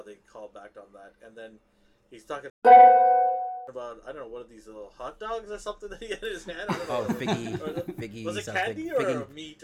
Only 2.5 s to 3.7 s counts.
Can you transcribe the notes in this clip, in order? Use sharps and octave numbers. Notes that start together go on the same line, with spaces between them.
B4 C5 F#5